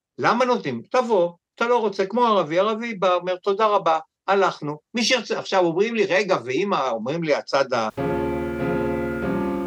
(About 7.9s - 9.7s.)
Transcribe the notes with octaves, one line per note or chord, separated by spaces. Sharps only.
D#2 C#3 F3 C#4
D#2 C#3 F3 C4
C2 C3 F3 C#4